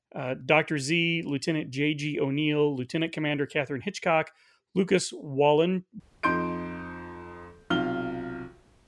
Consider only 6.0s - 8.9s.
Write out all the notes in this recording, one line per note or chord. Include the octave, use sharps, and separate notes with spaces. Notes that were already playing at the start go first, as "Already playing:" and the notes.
F2 F3 D#4 C6 G6 D7
B1 C3 F4 F6 G7